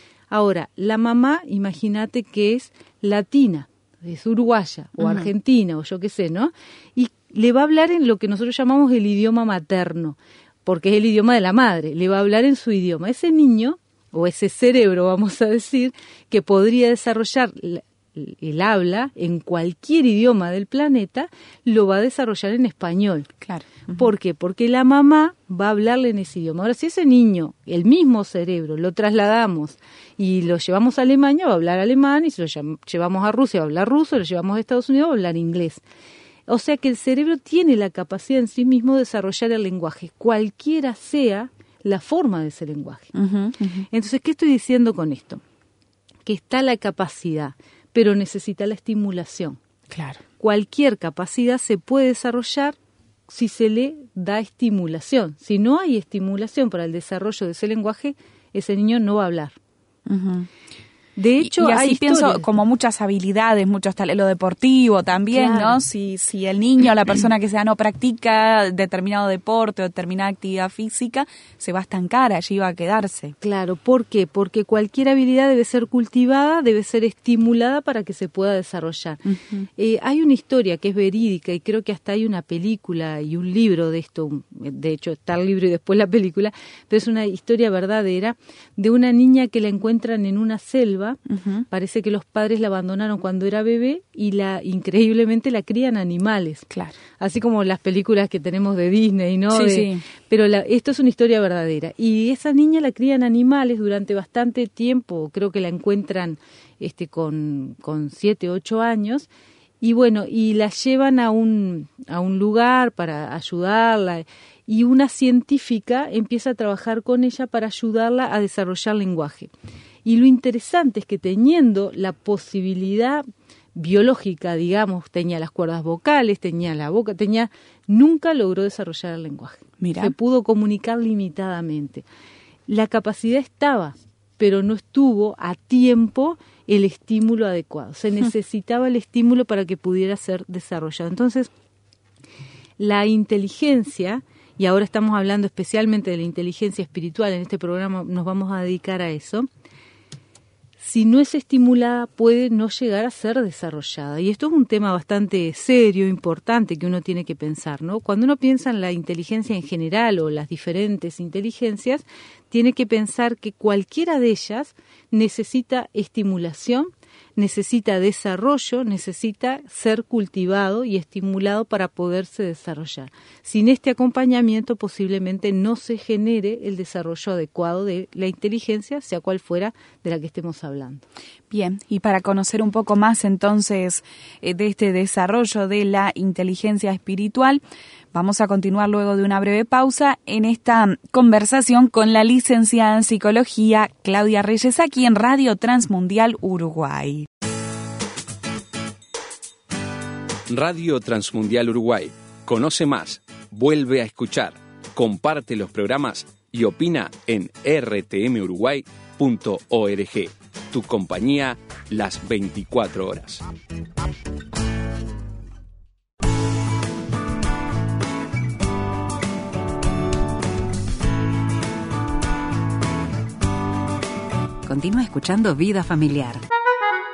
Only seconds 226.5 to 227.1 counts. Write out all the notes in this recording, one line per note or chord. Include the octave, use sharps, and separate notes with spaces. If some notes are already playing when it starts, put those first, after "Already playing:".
A#4
B4
G#4
F#4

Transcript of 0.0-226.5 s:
Ahora, la mamá, imagínate que es latina, es uruguaya o argentina o yo qué sé, ¿no? Y le va a hablar en lo que nosotros llamamos el idioma materno, porque es el idioma de la madre, le va a hablar en su idioma. Ese niño, o ese cerebro, vamos a decir, que podría desarrollar el habla en cualquier idioma del planeta, lo va a desarrollar en español. Claro. ¿Por qué? Porque la mamá va a hablarle en ese idioma. Ahora, si ese niño, el mismo cerebro, lo trasladamos y lo llevamos a Alemania, va a hablar alemán, y si lo llevamos a Rusia, va a hablar ruso, lo llevamos a Estados Unidos, va a hablar inglés. O sea que el cerebro tiene la capacidad en sí mismo de desarrollar el lenguaje, cualquiera sea la forma de ese lenguaje. Entonces, ¿qué estoy diciendo con esto? Que está la capacidad, pero necesita la estimulación. Claro. Cualquier capacidad se puede desarrollar si se le da estimulación. Si no hay estimulación para el desarrollo de ese lenguaje, ese niño no va a hablar. De hecho, y, así pienso como muchas habilidades, muchos lo deportivo también, ¿no? Si, si el niño o la persona que sea no practica determinado deporte o determinada actividad física, se va a estancar, allí va a quedarse. Claro, ¿por qué? Porque cualquier habilidad debe ser cultivada, debe ser estimulada para que se pueda desarrollar. Eh, hay una historia que es verídica y creo que hasta hay una película y un libro de esto, de hecho está el libro y después la película, pero es una historia verdadera de una niña que la encuentran en una selva Parece que los padres la abandonaron cuando era bebé y la increíblemente la crían animales. Claro. Así como las películas que tenemos de Disney, ¿no? Sí, sí. Pero esto es una historia verdadera. Y esa niña la crían animales durante bastante tiempo. Creo que la encuentran este, con, con siete, ocho años y bueno, y la llevan a un, a un lugar para ayudarla y una científica empieza a trabajar con ella para ayudarla a desarrollar lenguaje. Y lo interesante es que teniendo la posibilidad biológica, digamos, tenía las cuerdas vocales, tenía la boca, tenía, nunca logró desarrollar el lenguaje. Mira. Se pudo comunicar limitadamente. La capacidad estaba, pero no estuvo a tiempo el estímulo adecuado. Se necesitaba el estímulo para que pudiera ser desarrollado. Entonces, la inteligencia, y ahora estamos hablando especialmente de la inteligencia espiritual, en este programa nos vamos a dedicar a eso, si no es estimulada puede no llegar a ser desarrollada. Y esto es un tema bastante serio, importante que uno tiene que pensar, ¿no? Cuando uno piensa en la inteligencia en general o las diferentes inteligencias, tiene que pensar que cualquiera de ellas necesita estimulación necesita desarrollo, necesita ser cultivado y estimulado para poderse desarrollar. Sin este acompañamiento posiblemente no se genere el desarrollo adecuado de la inteligencia, sea cual fuera de la que estemos hablando. Bien, y para conocer un poco más entonces eh, de este desarrollo de la inteligencia espiritual, Vamos a continuar luego de una breve pausa en esta conversación con la licenciada en psicología Claudia Reyes aquí en Radio Transmundial Uruguay. Radio Transmundial Uruguay. Conoce más, vuelve a escuchar, comparte los programas y opina en rtmuruguay.org. Tu compañía las 24 horas. Continúa escuchando Vida Familiar,